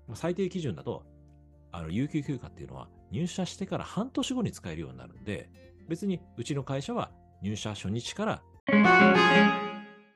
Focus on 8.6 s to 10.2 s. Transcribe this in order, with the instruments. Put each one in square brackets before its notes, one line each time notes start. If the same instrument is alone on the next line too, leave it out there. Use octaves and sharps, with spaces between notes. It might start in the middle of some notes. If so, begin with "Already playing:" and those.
[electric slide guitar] G#3 C#4
[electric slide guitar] F3 [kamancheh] F#4
[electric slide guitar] G#3 C#4
[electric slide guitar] F3 [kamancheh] G#4
[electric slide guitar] G#3 C#4